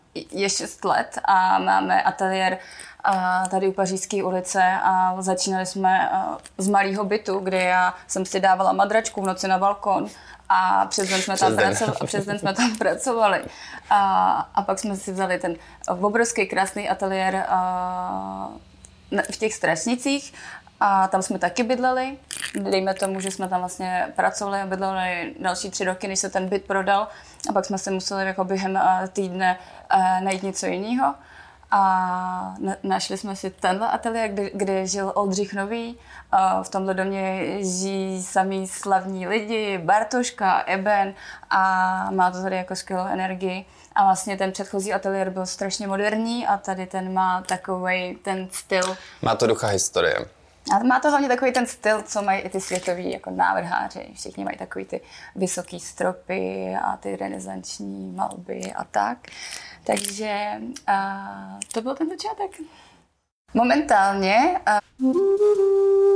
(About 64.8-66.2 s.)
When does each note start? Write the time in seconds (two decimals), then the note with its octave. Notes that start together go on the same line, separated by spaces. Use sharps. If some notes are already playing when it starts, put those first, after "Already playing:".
65.01 C4
65.14 F4
65.18 G4
65.38 G#4
65.56 G4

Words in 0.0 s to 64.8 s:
je 6 let a máme ateliér tady u Pařížské ulice a začínali jsme z malého bytu, kde já jsem si dávala madračku v noci na balkon a přes den jsme tam, pracovali, přes den jsme tam pracovali. A, a pak jsme si vzali ten obrovský krásný ateliér v těch strašnicích a tam jsme taky bydleli. Dejme tomu, že jsme tam vlastně pracovali a bydleli další tři roky, než se ten byt prodal. A pak jsme se museli jako během týdne najít něco jiného. A našli jsme si tenhle ateliér, kde, kde žil Oldřich Nový. V tomhle domě žijí samý slavní lidi, Bartoška, Eben a má to tady jako skvělou energii. A vlastně ten předchozí ateliér byl strašně moderní a tady ten má takový ten styl. Má to ducha historie. A má to hlavně takový ten styl, co mají i ty světoví jako návrháři. Všichni mají takový ty vysoký stropy a ty renesanční malby a tak. Takže a, to byl ten začátek. Momentálně